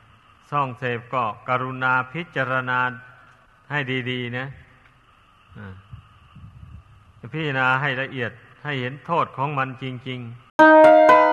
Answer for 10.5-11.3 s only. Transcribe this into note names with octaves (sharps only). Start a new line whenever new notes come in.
D#4
F5
B4